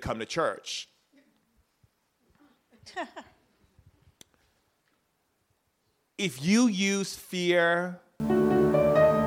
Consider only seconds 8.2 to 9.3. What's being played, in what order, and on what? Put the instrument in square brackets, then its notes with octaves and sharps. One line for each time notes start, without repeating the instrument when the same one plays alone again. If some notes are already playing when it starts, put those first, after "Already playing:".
Already playing: [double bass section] D#2 D3 A3
[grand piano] F#4
F#4
D5
D#5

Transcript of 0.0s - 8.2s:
come to church. if you use fear